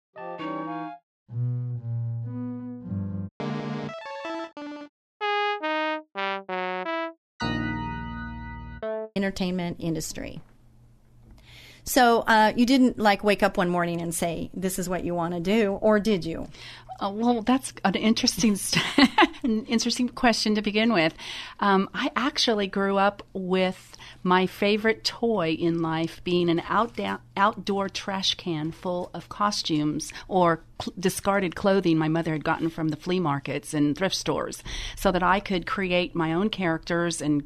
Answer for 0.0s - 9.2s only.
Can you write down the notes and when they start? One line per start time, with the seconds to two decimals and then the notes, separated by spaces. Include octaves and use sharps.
0.16 F3 G4 D#5 A5
0.39 E3 G3 C#4 D#4 C#6
0.67 F5 G#5
1.30 B2
1.79 A#2
2.24 B3
2.82 G2 F3
3.40 D3 G#3 A#3
3.89 E5
4.01 C#5 A5
4.25 E4 E5 A5
4.57 D4
5.21 G#4
5.62 D#4
6.16 G3
6.49 F#3
6.86 E4
7.40 A#1 D#2 A#5 D#6 F#6 B6
8.83 A3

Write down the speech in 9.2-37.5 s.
entertainment industry. So uh, you didn't like wake up one morning and say, "This is what you want to do," or did you? Uh, well, that's an interesting, st- an interesting question to begin with. Um, I actually grew up with my favorite toy in life being an outdoor trash can full of costumes or cl- discarded clothing my mother had gotten from the flea markets and thrift stores, so that I could create my own characters and